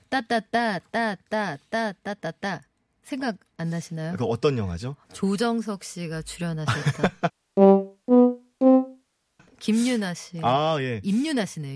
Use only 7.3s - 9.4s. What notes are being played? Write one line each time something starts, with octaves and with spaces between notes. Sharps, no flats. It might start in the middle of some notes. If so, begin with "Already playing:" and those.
G3
B3
C4